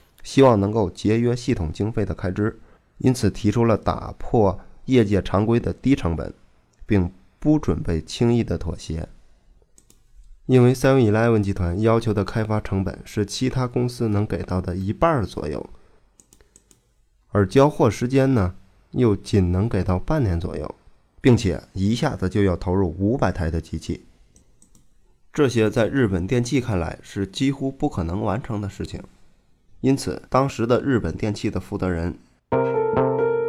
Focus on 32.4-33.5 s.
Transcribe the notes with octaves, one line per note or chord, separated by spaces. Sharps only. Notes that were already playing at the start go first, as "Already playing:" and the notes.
C3 A#4
A4
C3 A4
A#4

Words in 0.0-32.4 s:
希望能够节约系统经费的开支，因此提出了打破。业界常规的低成本，并不准备轻易的妥协，因为 Seven Eleven 集团要求的开发成本是其他公司能给到的一半左右，而交货时间呢，又仅能给到半年左右，并且一下子就要投入五百台的机器，这些在日本电器看来是几乎不可能完成的事情，因此当时的日本电器的负责人